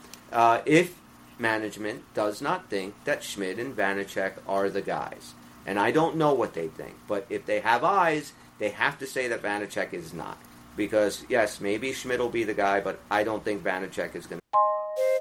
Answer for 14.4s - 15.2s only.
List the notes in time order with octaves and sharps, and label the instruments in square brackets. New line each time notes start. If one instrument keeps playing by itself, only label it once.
[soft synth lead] D#5 [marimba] G#5 C6
[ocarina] C5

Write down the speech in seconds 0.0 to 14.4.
Uh, if management does not think that Schmid and Vanecek are the guys. And I don't know what they think, but if they have eyes, They have to say that Vanecek is not. Because, yes, maybe Schmid will be the guy, but I don't think Vanecek is going